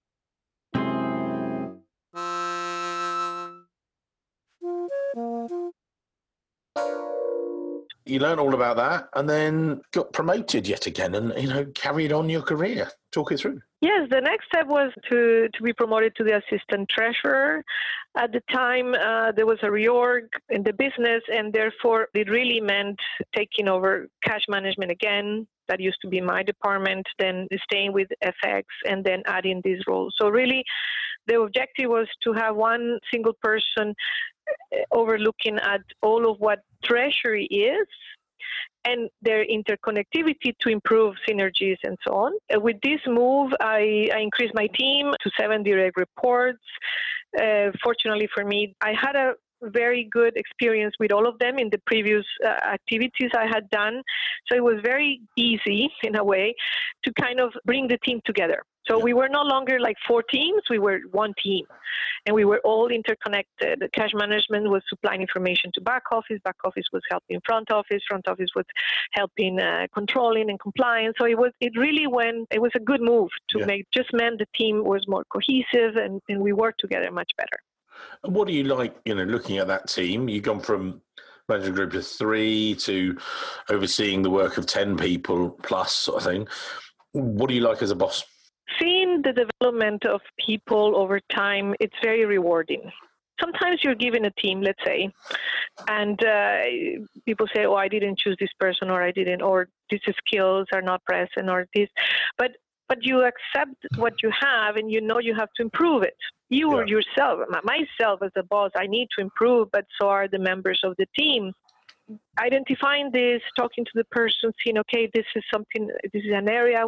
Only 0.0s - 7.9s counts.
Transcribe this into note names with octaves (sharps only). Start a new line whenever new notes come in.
F#2 C3 G#3 C4 E4 G#4 C5
F3 E6
F4
C#5
A#3
F4
D4 F4 A#4 B4 C#5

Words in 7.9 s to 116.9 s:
You learn all about that, and then got promoted yet again, and you know carried on your career. Talk it through. Yes, the next step was to, to be promoted to the assistant treasurer. At the time, uh, there was a reorg in the business, and therefore it really meant taking over cash management again. That used to be my department, then staying with FX, and then adding this role. So, really, the objective was to have one single person overlooking at all of what treasury is and their interconnectivity to improve synergies and so on. With this move, I, I, increased my team to seven direct reports. Uh, fortunately for me, I had a very good experience with all of them in the previous uh, activities I had done. So it was very easy, in a way, to kind of bring the team together. So we were no longer like four teams, we were one team. And we were all interconnected. Cash management was supplying information to back office, back office was helping front office, front office was helping uh, controlling and compliance. So it was it really went it was a good move to yeah. make just meant the team was more cohesive and, and we worked together much better. And what do you like, you know, looking at that team? You've gone from managing group of three to overseeing the work of 10 people plus sort of thing. What do you like as a boss? Seeing the development of people over time, it's very rewarding. Sometimes you're given a team, let's say, and uh, people say, "Oh, I didn't choose this person, or I didn't, or these skills are not present, or this," but but you accept what you have, and you know you have to improve it. You yeah. yourself, myself as a boss, I need to improve, but so are the members of the team identifying this, talking to the person, seeing, okay, this is something, this is an area